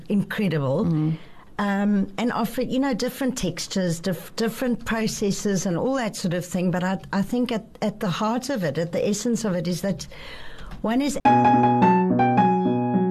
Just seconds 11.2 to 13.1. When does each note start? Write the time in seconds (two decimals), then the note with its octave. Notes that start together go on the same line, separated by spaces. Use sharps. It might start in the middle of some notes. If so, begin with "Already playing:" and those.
11.25 B2 G#5
11.44 G#5
11.53 B2
11.63 G#5
11.81 F#3 A5
12.10 B2
12.19 G5
12.37 F#3 G#5
12.65 B2
12.94 F#3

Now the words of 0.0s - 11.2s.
incredible. Um, and offer, you know, different textures, dif- different processes, and all that sort of thing. But I, I think at, at the heart of it, at the essence of it, is that one is